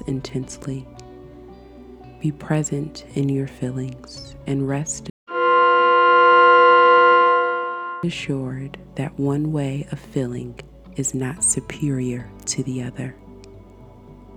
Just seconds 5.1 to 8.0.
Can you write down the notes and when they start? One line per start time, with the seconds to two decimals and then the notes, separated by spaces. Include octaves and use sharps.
5.31 F4 B4